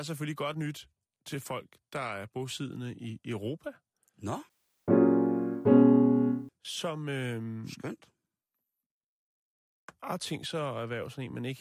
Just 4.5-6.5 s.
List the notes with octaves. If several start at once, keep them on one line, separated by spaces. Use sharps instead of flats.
A#2 F#3 C#4 F4 G#4
B2 G#3 C#4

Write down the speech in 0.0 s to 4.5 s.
selvfølgelig godt nyt til folk, der er bosiddende i Europa, Nå,